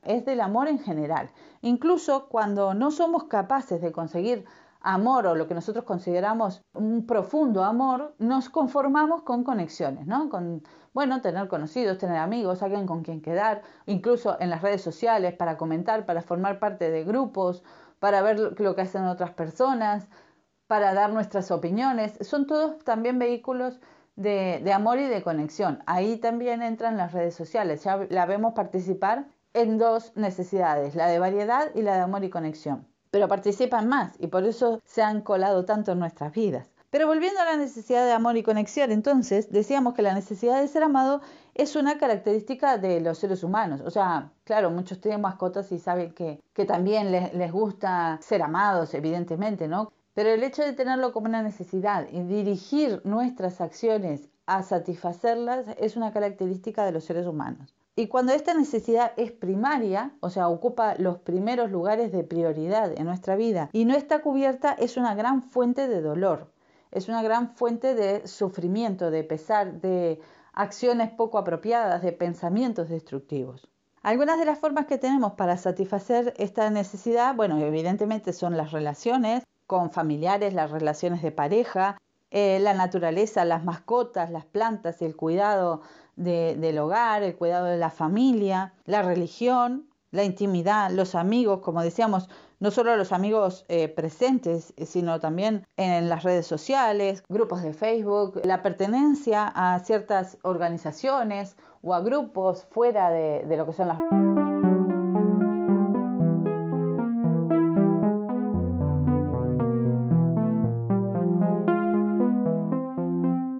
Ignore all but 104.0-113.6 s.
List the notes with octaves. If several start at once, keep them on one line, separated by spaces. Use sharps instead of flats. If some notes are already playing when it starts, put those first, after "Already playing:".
Already playing: E4
G3
D4
F#3
F4
G#3
F4
G3
B3
E3
G#4
C4
A#3
E3
E4
G3
G#3
B3
F2
D3
B3
B2
A#3
B2
E3
A3
A#2
G3
F3
G#3
F4
G#3
B3
E3
C4
F3
C4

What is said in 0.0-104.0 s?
es del amor en general. Incluso cuando no somos capaces de conseguir amor o lo que nosotros consideramos un profundo amor, nos conformamos con conexiones, ¿no? Con, bueno, tener conocidos, tener amigos, alguien con quien quedar, incluso en las redes sociales para comentar, para formar parte de grupos para ver lo que hacen otras personas, para dar nuestras opiniones. Son todos también vehículos de, amor y de conexión. Ahí también entran las redes sociales. Ya la vemos participar en dos necesidades, la de variedad y la de amor y conexión. Pero participan más y por eso se han colado tanto en nuestras vidas. Pero volviendo a la necesidad de amor y conexión, entonces decíamos que la necesidad de ser amado es una característica de los seres humanos. O sea, claro, muchos tienen mascotas y saben que, que también les, les gusta ser amados, evidentemente, ¿no? Pero el hecho de tenerlo como una necesidad y dirigir nuestras acciones a satisfacerlas es una característica de los seres humanos. Y cuando esta necesidad es primaria, o sea, ocupa los primeros lugares de prioridad en nuestra vida y no está cubierta, es una gran fuente de dolor, es una gran fuente de sufrimiento, de pesar, de acciones poco apropiadas, de pensamientos destructivos. Algunas de las formas que tenemos para satisfacer esta necesidad, bueno, evidentemente son las relaciones con familiares, las relaciones de pareja, eh, la naturaleza, las mascotas, las plantas, el cuidado del hogar, el cuidado de la familia, la religión, la intimidad, los amigos, como decíamos, no solo los amigos eh, presentes, sino también en las redes sociales, grupos de Facebook, la pertenencia a ciertas organizaciones o a grupos fuera de, de lo que son las